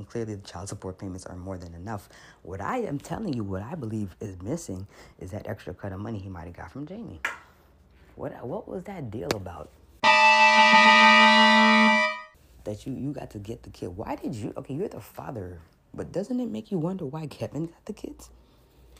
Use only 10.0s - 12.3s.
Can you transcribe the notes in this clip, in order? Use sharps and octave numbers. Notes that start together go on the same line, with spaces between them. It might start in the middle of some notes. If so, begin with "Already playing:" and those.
A3 D#5 A5 B5 D6